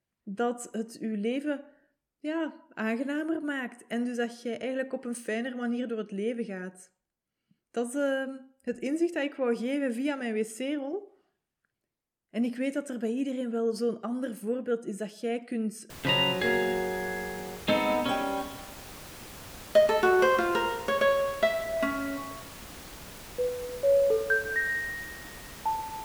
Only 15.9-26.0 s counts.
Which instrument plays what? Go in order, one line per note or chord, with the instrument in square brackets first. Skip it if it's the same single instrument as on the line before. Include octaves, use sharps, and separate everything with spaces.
[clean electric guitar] C#3 B4 A#5 [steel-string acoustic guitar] F3 F#3
[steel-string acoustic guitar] F#3 A#3 [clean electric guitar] G#4
[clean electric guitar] G#3 C4 A4 [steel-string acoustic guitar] B3 D#4
[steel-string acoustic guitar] G3 G5 [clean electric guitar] C#4
[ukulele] D#5
A4
F#4
C5
F4
A#4
C#5
C#5
E5
C#4
[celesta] B4
C#5
A4
G6
A#6
A5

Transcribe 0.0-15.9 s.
dat het uw leven ja, aangenamer maakt. En dus dat je eigenlijk op een fijner manier door het leven gaat. Dat is uh, het inzicht dat ik wou geven via mijn wc-rol. En ik weet dat er bij iedereen wel zo'n ander voorbeeld is dat jij kunt